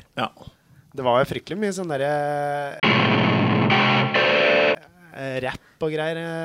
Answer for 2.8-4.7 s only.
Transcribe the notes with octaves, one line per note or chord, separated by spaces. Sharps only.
A2 C3 F3 G#3
C3 G#3 F#4 G5
A4 C5 D5